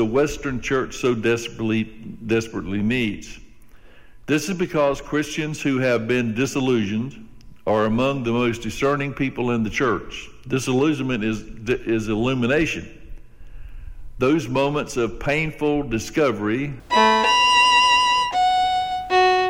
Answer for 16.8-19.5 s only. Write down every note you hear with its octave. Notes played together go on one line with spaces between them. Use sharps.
A3 B5
B5 F7
F#5
F#4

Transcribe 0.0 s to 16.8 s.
Western Church so desperately desperately needs. This is because Christians who have been disillusioned are among the most discerning people in the church. Disillusionment is, is illumination. Those moments of painful discovery